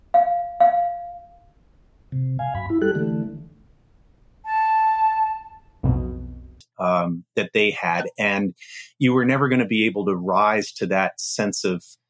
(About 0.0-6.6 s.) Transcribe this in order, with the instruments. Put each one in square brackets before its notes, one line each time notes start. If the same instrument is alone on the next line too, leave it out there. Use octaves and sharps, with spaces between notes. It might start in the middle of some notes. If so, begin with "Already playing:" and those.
[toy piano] F5
F5
[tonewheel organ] C3
F5 G#5
F#2 B5
E4
G3 G4 A4 F#6
D3 E3 A3
[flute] A5
[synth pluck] B1 F2 B2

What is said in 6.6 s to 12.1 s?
um, that they had, and you were never going to be able to rise to that sense of